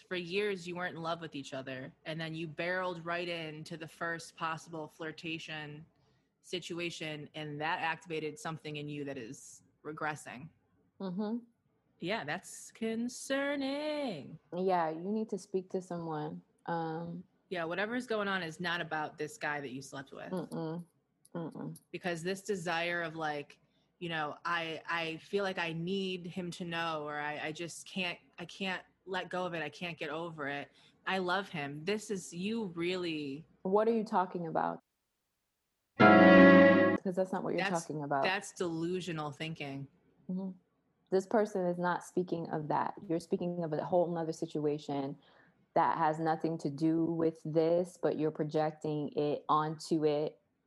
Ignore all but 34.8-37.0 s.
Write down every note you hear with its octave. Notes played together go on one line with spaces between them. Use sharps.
G#2 F#3 C#4 E4 F5